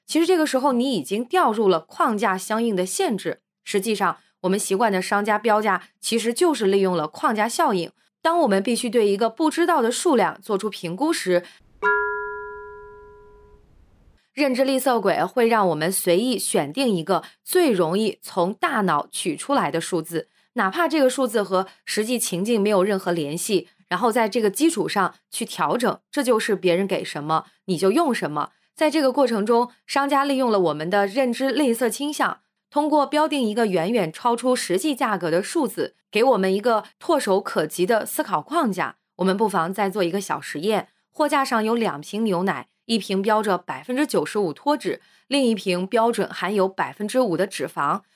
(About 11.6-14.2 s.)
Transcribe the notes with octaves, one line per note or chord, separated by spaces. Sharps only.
G#4 B5 F6 G#6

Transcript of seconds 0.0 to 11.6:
其实这个时候你已经掉入了框架相应的限制。实际上。我们习惯的商家标价，其实就是利用了框架效应。当我们必须对一个不知道的数量做出评估时，